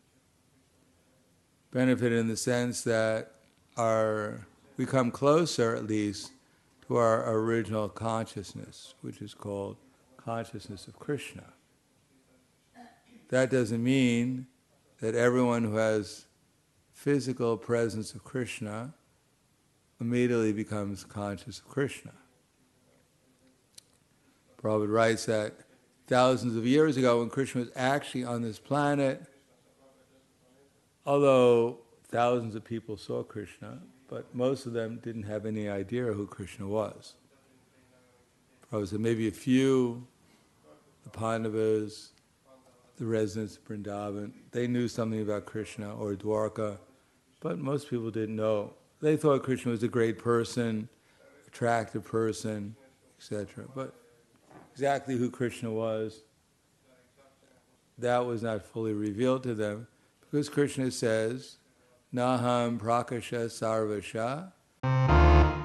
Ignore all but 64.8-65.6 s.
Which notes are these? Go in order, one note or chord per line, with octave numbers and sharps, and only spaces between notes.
C3
D2 D#3 F4